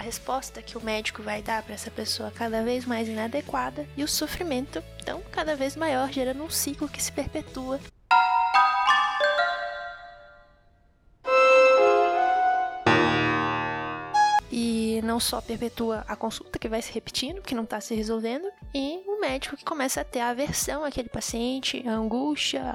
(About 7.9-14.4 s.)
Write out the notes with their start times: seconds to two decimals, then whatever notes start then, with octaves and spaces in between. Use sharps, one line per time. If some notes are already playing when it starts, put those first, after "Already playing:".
8.11 F#5 A#5 B5 F6
8.54 G5 B5 D#6 G6
8.86 G#5 C6 D6 A6
9.20 D5 G6
9.38 F5 F6
11.26 C5 E6
11.80 F4 G#4
12.14 F#5
12.86 D#2 A#2
14.13 G#5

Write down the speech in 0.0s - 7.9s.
resposta que o médico vai dar para essa pessoa cada vez mais inadequada e o sofrimento então cada vez maior, gerando um ciclo que se perpetua